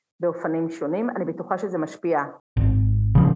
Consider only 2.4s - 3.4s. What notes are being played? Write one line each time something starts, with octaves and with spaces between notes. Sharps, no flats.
G#1
C#3 F3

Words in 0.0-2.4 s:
באופנים שונים. אני בטוחה שזה משפיע